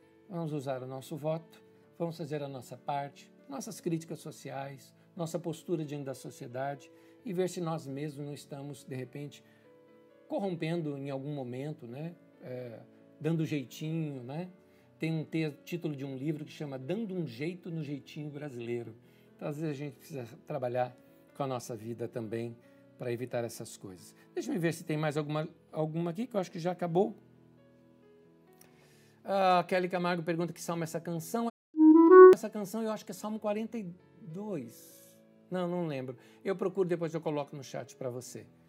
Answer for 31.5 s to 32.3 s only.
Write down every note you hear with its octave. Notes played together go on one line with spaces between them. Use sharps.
D#4
E4
F#4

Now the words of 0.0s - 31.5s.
Vamos usar o nosso voto, vamos fazer a nossa parte, nossas críticas sociais, nossa postura diante da sociedade e ver se nós mesmos não estamos, de repente, corrompendo em algum momento, né? É, dando jeitinho, né? Tem um título de um livro que chama Dando um Jeito no Jeitinho Brasileiro. Então, às vezes, a gente precisa trabalhar com a nossa vida também para evitar essas coisas. Deixa eu ver se tem mais alguma, alguma aqui, que eu acho que já acabou. A Kelly Camargo pergunta que salmo é essa canção.